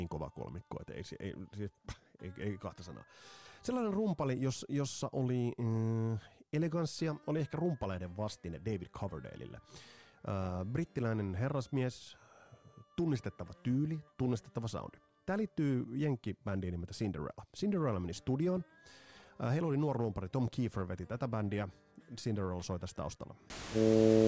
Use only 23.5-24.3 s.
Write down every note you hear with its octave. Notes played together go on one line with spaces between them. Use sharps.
A2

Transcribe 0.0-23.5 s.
niin kova kolmikko, että ei, ei, siis, ei, ei kahta sanaa. Sellainen rumpali, jos, jossa oli mm, eleganssia, oli ehkä rumpaleiden vastine David Coverdaleille. Uh, brittiläinen herrasmies, tunnistettava tyyli, tunnistettava soundi. Tämä liittyy jenkkibändiin nimeltä Cinderella. Cinderella meni studioon. Uh, heillä oli nuori rumpari, Tom Kiefer veti tätä bändiä. Cinderella soi tässä taustalla.